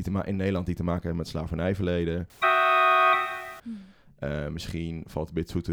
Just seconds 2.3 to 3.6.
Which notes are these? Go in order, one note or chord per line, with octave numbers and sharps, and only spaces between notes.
F#4 E5 G5 D#6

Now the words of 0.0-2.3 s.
te in Nederland die te maken hebben met slavernijverleden.